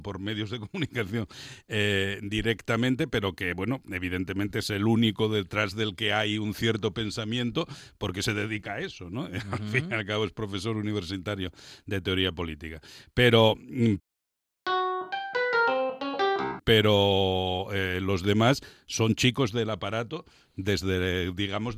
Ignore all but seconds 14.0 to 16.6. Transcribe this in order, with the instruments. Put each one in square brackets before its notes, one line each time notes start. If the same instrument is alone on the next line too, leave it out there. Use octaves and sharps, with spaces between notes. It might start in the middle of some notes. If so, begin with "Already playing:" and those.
[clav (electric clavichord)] F#4
G5
B4
A#4
C4
C#4
G4
C2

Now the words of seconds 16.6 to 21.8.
pero eh, los demás son chicos del aparato desde, digamos,